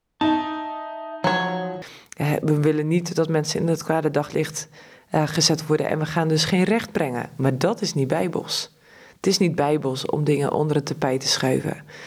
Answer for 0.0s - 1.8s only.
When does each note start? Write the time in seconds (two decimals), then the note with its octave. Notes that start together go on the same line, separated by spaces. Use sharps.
0.21 D#4 E5 A5
1.24 F3 F#3 C#5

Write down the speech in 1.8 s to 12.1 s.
Uh, we willen niet dat mensen in het kwade daglicht uh, gezet worden en we gaan dus geen recht brengen. Maar dat is niet bijbels. Het is niet bijbels om dingen onder het tapijt te schuiven.